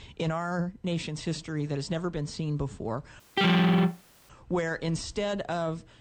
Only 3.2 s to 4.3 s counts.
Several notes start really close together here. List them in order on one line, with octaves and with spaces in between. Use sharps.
G4 G3 F3